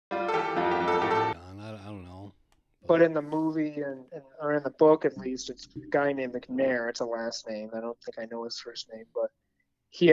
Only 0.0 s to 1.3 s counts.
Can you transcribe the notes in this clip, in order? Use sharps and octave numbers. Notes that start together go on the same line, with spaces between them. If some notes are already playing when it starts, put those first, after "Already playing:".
G3 F4
A4
E3 G4
F2 F4
G4
F2
A4
A2 G4
A4